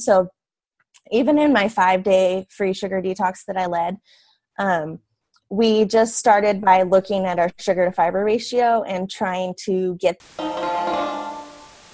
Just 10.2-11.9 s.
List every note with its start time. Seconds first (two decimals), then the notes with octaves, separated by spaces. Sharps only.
10.39 F3 D#4
10.57 F3
10.63 F4
10.75 G#3
10.87 F4
10.93 D4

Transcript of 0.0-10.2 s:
So even in my five day free sugar detox that i led um, we just started by looking at our sugar to fiber ratio and trying to get